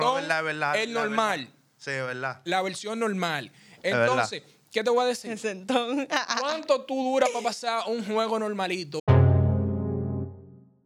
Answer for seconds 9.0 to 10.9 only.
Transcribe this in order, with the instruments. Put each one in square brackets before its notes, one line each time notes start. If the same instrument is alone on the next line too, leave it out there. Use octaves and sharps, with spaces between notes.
[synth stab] F#2 C3 G#3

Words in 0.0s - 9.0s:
No, no, es verdad, es verdad. El verdad, normal. verdad. Sí, es verdad. La versión normal. Entonces, ¿qué te voy a decir? Sesentón. ¿Cuánto tú duras para pasar un juego normalito?